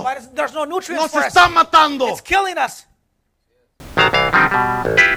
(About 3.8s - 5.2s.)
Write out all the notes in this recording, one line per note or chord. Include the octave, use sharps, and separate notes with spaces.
A1 D#3 F#3 F5 A5 A#5
C2 E3 F5
D3 D#3 F3 G3 C4 D#4
B2 G3
A1
E4 F4 G4 B4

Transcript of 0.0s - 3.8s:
but there's no nutrients Nos for us. está matando. It's killing us.